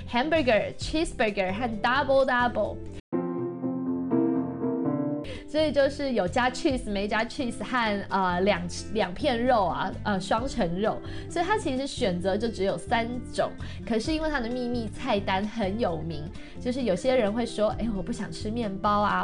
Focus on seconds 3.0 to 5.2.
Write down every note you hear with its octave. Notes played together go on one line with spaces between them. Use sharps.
F3 C4
C3
F3 C4
F2
C3 E3 A#3 E4
F2
C3 E3 A#3 E4
D3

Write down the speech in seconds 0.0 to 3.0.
hamburger、cheeseburger 和 double double，